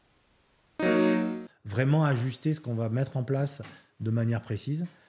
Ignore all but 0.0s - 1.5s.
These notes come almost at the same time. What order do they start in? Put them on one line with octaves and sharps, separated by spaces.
D#4 F#3 A#3